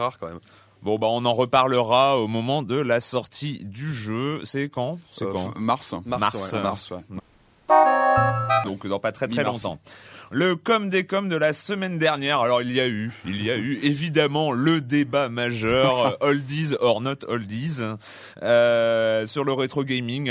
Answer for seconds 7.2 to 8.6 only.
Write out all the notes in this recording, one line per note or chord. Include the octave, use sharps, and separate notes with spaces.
D#4 F#4 D#5 G5
C4 C#5
A#2 E6
E5 G5 D#6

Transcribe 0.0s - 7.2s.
rare quand même. Bon bah on en reparlera au moment de la sortie du jeu c'est quand? C'est Euh, quand? f- Mars. Mars, ouais. Mars, ouais.